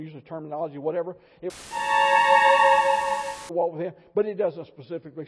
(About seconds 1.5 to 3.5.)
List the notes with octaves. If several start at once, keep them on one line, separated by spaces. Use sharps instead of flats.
C#5 A5 A#5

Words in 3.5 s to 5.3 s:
walked with him. But it doesn't specifically